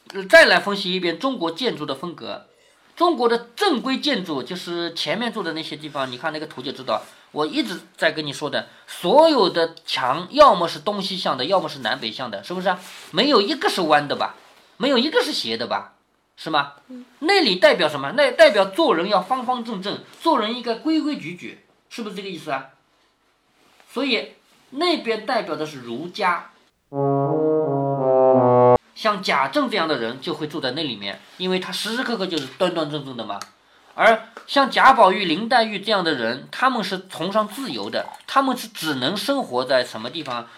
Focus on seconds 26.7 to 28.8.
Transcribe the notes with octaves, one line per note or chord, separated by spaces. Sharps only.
C#3
D#3
C#3
C3
B2